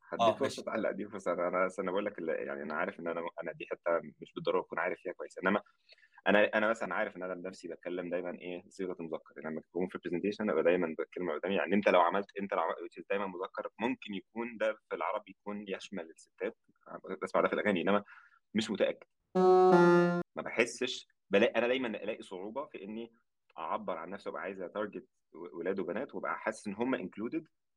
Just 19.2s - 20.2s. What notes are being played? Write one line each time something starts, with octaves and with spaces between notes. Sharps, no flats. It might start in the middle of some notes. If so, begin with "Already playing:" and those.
F#3
F3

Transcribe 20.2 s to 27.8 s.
ما بحسش. بلاقي أنا دايما ألاقي صعوبة في إني أعبر عن نفسي وأبقى عايز ا target ولاد وبنات وأبقى حاسس إن هم included